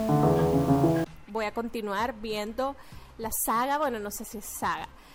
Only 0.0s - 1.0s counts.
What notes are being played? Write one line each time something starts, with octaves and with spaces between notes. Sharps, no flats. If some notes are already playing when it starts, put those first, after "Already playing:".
Already playing: A3
D3
E2
E2
C#3
C#3
E3